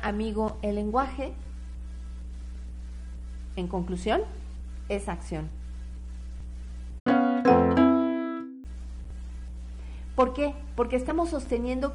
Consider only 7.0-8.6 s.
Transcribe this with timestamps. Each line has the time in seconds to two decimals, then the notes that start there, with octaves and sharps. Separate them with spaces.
7.06 B3 C#4 F5
7.45 F2 A3 C4 B4 F#5
7.77 C4 E4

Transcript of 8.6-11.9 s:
¿Por qué? Porque estamos sosteniendo